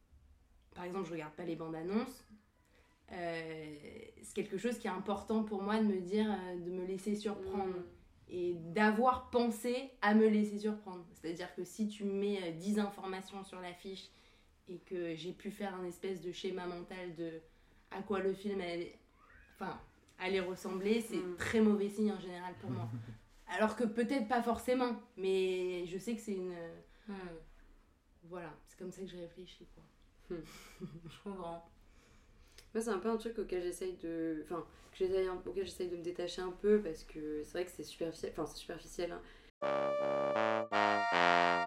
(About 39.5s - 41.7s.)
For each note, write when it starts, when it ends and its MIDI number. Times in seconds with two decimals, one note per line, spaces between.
39.62 39.90 37
39.62 40.62 74
40.00 40.33 37
40.35 40.59 45
40.72 40.97 44
40.72 41.63 77
40.72 41.63 82
40.72 41.63 86
41.12 41.60 41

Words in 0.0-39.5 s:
Par exemple, je regarde pas les bandes annonces. Euh, c'est quelque chose qui est important pour moi de me dire, euh, de me laisser surprendre Mm. et d'avoir pensé à me laisser surprendre. C'est-à-dire que si tu mets euh, 10 informations sur l'affiche et que j'ai pu faire un espèce de schéma mental de à quoi le film allait, enfin, allait ressembler, c'est Mm. très mauvais signe en général pour moi. Alors que peut-être pas forcément, mais je sais que c'est une... Hmm, Voilà, c'est comme ça que je réfléchis. Quoi. je comprends. Moi, c'est un peu un truc auquel j'essaye de. Enfin, que j'essaye un- auquel j'essaye de me détacher un peu parce que c'est vrai que c'est superficiel, enfin, c'est superficiel hein,